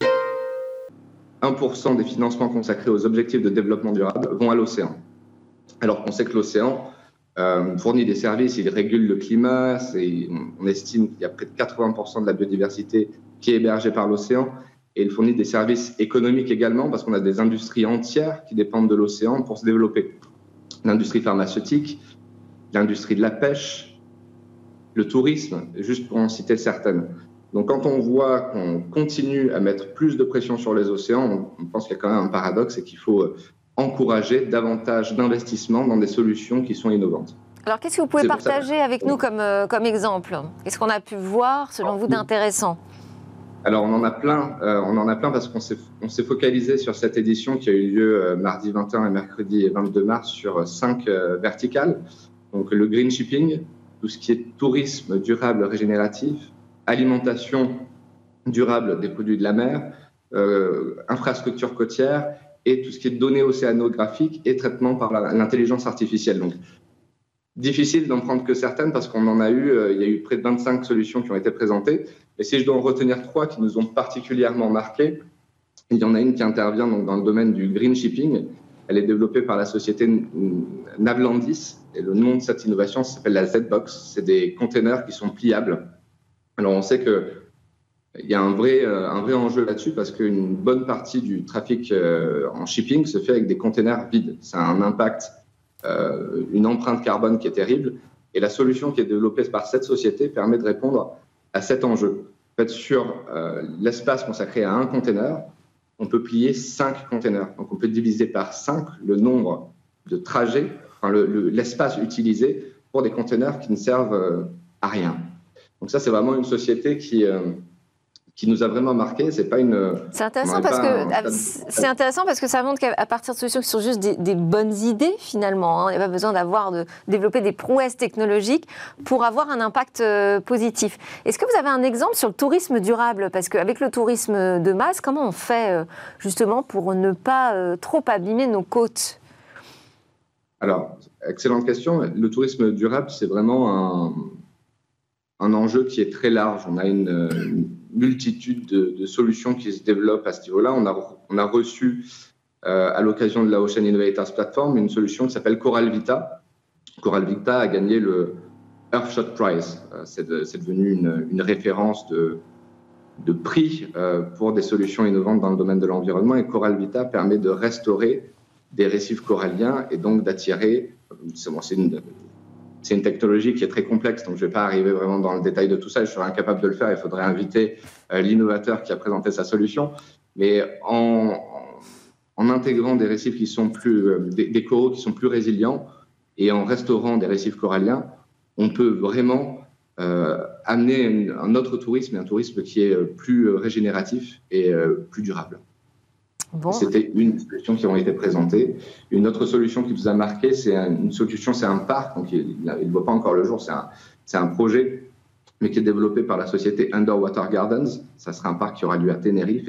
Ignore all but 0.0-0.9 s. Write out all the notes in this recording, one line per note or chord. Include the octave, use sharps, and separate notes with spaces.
A#4 C5 D#5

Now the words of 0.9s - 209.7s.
1% des financements consacrés aux objectifs de développement durable vont à l'océan. Alors qu'on sait que l'océan euh, fournit des services, il régule le climat, on estime qu'il y a près de 80% de la biodiversité qui est hébergée par l'océan, et il fournit des services économiques également, parce qu'on a des industries entières qui dépendent de l'océan pour se développer. L'industrie pharmaceutique, l'industrie de la pêche, le tourisme, juste pour en citer certaines. Donc quand on voit qu'on continue à mettre plus de pression sur les océans, on pense qu'il y a quand même un paradoxe et qu'il faut euh, encourager davantage d'investissements dans des solutions qui sont innovantes. Alors qu'est-ce que vous pouvez partager avec nous comme, euh, comme exemple? Qu'est-ce qu'on a pu voir selon vous d'intéressant? Alors on en a plein, euh, on en a plein parce qu'on s'est focalisé sur cette édition qui a eu lieu mardi 21 et mercredi 22 mars sur cinq verticales. Donc le green shipping, tout ce qui est tourisme durable régénératif, alimentation durable des produits de la mer, euh, infrastructure côtière et tout ce qui est données océanographiques et traitement par l'intelligence artificielle. Donc, difficile d'en prendre que certaines parce qu'on en a eu, euh, il y a eu près de 25 solutions qui ont été présentées. Et si je dois en retenir trois qui nous ont particulièrement marqué, il y en a une qui intervient donc dans le domaine du green shipping. Elle est développée par la société Navlandis et le nom de cette innovation s'appelle la Z-Box. C'est des containers qui sont pliables. Alors on sait que il y a un vrai, euh, un vrai enjeu là-dessus parce qu'une bonne partie du trafic euh, en shipping se fait avec des containers vides. Ça a un impact, euh, une empreinte carbone qui est terrible. Et la solution qui est développée par cette société permet de répondre à cet enjeu. En fait, sur l'espace consacré à un container, on peut plier cinq containers. Donc on peut diviser par cinq le nombre de trajets l'espace utilisé pour des conteneurs qui ne servent euh, à rien. Donc ça, c'est vraiment une société qui, euh, qui nous a vraiment marqué. C'est pas une. C'est intéressant parce que c'est intéressant parce que ça montre qu'à partir de solutions qui sont juste des, bonnes idées finalement, hein, il n'y a pas besoin d'avoir de développer des prouesses technologiques pour avoir un impact euh, positif. Est-ce que vous avez un exemple sur le tourisme durable? Parce qu'avec le tourisme de masse, comment on fait euh, justement pour ne pas euh, trop abîmer nos côtes? Alors, excellente question. Le tourisme durable, c'est vraiment un, un enjeu qui est très large. On a une multitude de, solutions qui se développent à ce niveau-là. On a, on a reçu euh, à l'occasion de la Ocean Innovators Platform une solution qui s'appelle Coral Vita. Coral Vita a gagné le Earthshot Prize. Euh, c'est, devenu une, une, référence de, de prix euh, pour des solutions innovantes dans le domaine de l'environnement. Et Coral Vita permet de restaurer des récifs coralliens et donc d'attirer, c'est une, c'est une technologie qui est très complexe, donc je ne vais pas arriver vraiment dans le détail de tout ça. Je serais incapable de le faire. Il faudrait inviter euh, l'innovateur qui a présenté sa solution. Mais en, intégrant des récifs qui sont plus, euh, des, coraux qui sont plus résilients et en restaurant des récifs coralliens, on peut vraiment euh, amener un autre tourisme, un tourisme qui est plus régénératif et plus durable. C'était une solution qui a été présentée. Une autre solution qui vous a marqué, c'est une solution, c'est un parc, donc il ne voit pas encore le jour, c'est un, projet, mais qui est développé par la société Underwater Gardens. Ça sera un parc qui aura lieu à Tenerife.